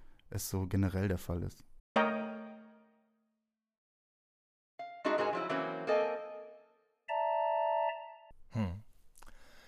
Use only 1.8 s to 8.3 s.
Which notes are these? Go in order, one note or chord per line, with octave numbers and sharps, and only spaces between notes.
A3 A#4 C#5 D#5 G5
F5
G#3 A3 D4 D#4 F#4 G#4
G#2 G#3 F#4 G#4 A#4 G#5
F3 F#3 E4
E3 F#3 A#3 C4 C#4
A#3 C4 A4 D#5 G#5
D5 E5 A5 A#5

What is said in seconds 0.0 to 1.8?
es so generell der Fall ist.